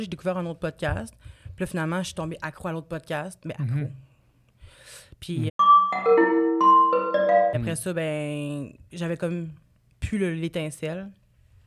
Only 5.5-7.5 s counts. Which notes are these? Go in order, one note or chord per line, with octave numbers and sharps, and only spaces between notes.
D6
F#5
A#4
E4
C6
B4
D5
F5